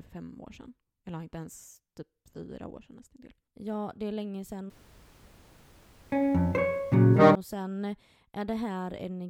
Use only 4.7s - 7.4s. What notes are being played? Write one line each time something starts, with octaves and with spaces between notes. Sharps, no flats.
C#4
F2
C5 C#5
A#2 C#3 F#3
D#3 G3 D4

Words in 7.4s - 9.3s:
och sen är det här en